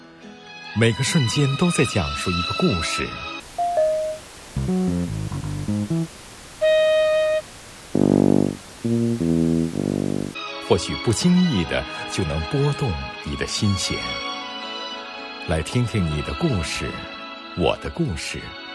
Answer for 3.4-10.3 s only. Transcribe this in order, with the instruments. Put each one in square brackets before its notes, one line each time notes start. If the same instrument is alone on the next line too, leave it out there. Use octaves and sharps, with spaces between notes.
[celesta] F5
D#5
[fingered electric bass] C2
F#3
F2
G#1
F#1
G1
G#2
E3
[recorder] D#5
[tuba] G1
A#2
E2
G1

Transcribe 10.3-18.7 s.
或许不经意的就能拨动你的心弦。来听听你的故事，我的故事，